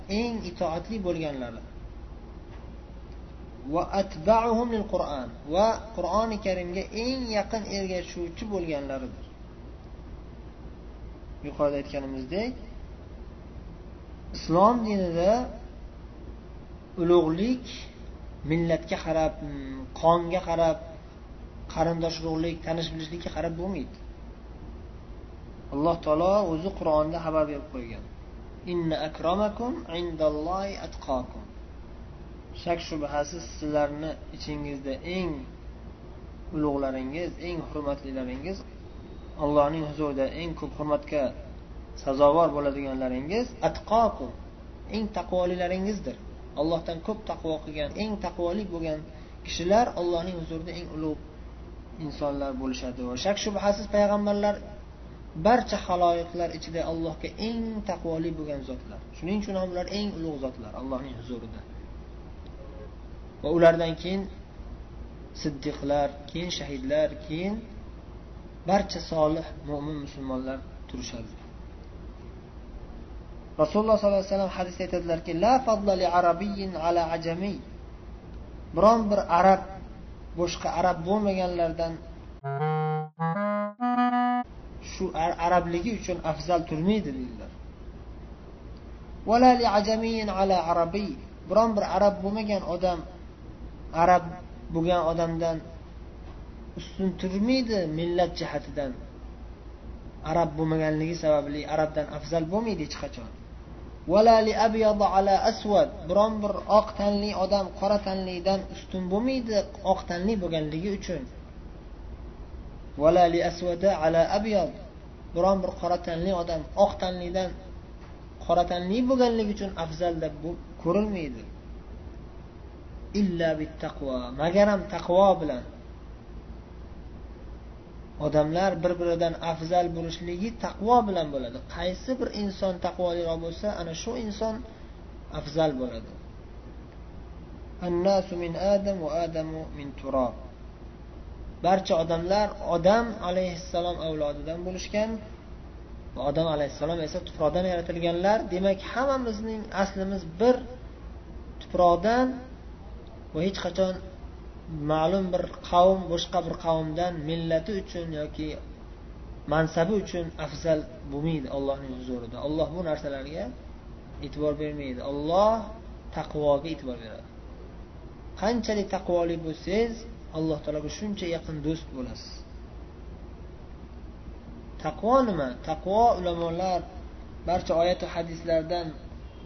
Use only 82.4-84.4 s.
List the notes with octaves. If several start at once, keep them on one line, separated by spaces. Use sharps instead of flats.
C#3
D#3
E3
G#3
B3
B3
B3